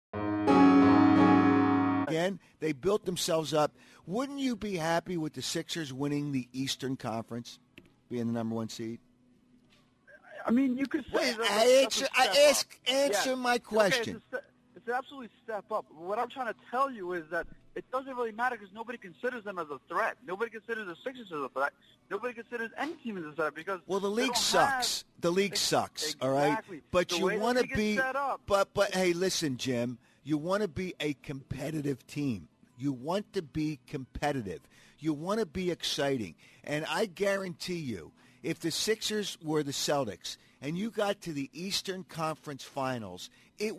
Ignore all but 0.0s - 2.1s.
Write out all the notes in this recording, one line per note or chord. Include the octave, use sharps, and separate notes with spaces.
G#2
F#3 C#4 G#4
G#2
F#3 C#4 G#4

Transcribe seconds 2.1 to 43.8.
again? They built themselves up. Wouldn't you be happy with the Sixers winning the Eastern Conference, being the number one seed? I mean, you could say Well, that, I answer- I ask- up. answer Yeah. my Okay, question. it's, a, it's an absolute step up. What I'm trying to tell you is that it doesn't really matter because nobody considers them as a threat. Nobody considers the Sixers as a threat. Nobody considers any team as a threat because Well, the league sucks. have- the league sucks. All right, but The you want to be. set up. But but hey, listen, Jim. You want to be a competitive team. You want to be competitive. You want to be exciting. And I guarantee you, if the Sixers were the Celtics and you got to the Eastern Conference Finals, it